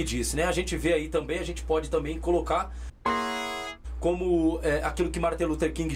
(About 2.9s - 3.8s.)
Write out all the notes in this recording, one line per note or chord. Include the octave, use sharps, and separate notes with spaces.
A#3 E4 G#4 C#5 F#5 A#5 C6